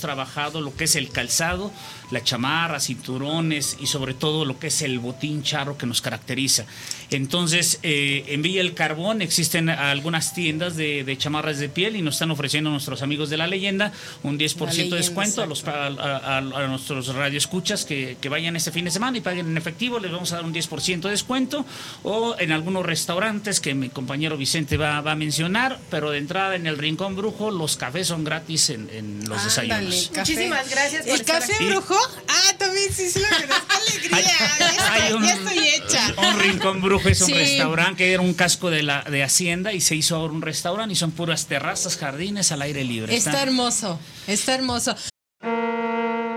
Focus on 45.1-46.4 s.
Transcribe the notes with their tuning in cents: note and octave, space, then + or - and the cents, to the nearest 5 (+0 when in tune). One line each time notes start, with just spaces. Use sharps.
A#3 -25 A#4 +45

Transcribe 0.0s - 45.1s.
trabajado lo que es el calzado, la chamarra, cinturones y sobre todo lo que es el botín charro que nos caracteriza. Entonces, eh, en Villa el Carbón existen algunas tiendas de, de chamarras de piel y nos están ofreciendo nuestros amigos de la leyenda un 10% de leyenda, descuento a, los, a, a- a nuestros radioescuchas que, que vayan este fin de semana y paguen en efectivo, les vamos a dar un 10% de descuento o en algunos restaurantes que mi compañero Vicente va, va a mencionar, pero de entrada en el Rincón Brujo los cafés son gratis en, en los desayunos. Muchísimas gracias por ¿El estar café aquí. brujo? Ah, también sí, sí, lo da alegría. Ya Hay estoy, un- ya estoy hecha. Un rincón brujo es un Sí. restaurante que era un casco de la de Hacienda y se hizo ahora un restaurante y son puras terrazas, jardines al aire libre. Está hermoso, está hermoso.